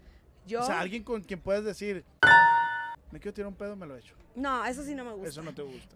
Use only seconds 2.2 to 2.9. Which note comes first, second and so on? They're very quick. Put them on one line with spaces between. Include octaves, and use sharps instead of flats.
F#6 A6 A#5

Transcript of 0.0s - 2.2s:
Yo. O sea, alguien con quien puedes decir,